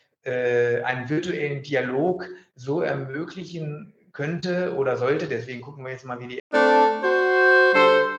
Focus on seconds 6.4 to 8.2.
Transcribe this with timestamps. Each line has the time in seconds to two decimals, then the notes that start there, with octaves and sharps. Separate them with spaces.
6.53 A3 C4 D4
7.02 F#4 C5
7.73 D3 G3 A4 C5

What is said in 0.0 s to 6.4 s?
einen virtuellen Dialog so ermöglichen könnte oder sollte, deswegen gucken wir jetzt mal, wie die